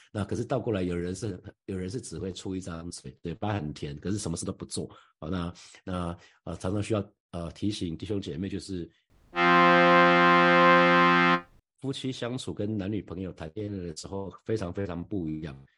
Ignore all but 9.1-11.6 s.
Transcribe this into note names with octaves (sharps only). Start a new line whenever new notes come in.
F3 C4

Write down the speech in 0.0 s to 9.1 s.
那可是倒过来，有人是有人是只会出一张嘴，嘴巴很甜，可是什么事都不做。好，那那呃，常常需要呃提醒弟兄姐妹，就是